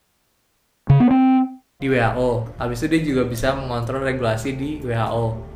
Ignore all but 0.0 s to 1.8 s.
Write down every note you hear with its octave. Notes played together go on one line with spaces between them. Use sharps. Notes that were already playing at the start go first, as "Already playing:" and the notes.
C#3
B3
C4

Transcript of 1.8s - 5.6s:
di WHO. Habis itu dia juga bisa mengontrol regulasi di WHO.